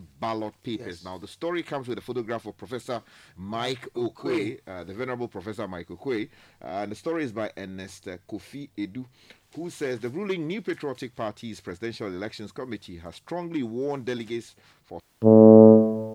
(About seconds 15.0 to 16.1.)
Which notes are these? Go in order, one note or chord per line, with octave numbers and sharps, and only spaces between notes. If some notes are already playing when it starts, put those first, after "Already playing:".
A2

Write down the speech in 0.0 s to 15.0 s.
ballot papers. Now, the story comes with a photograph of Professor Mike Oquaye, uh, the venerable Professor Mike Oquaye, uh, and the story is by Ernest Kofi Edu. Who says the ruling New Patriotic Party's Presidential Elections Committee has strongly warned delegates for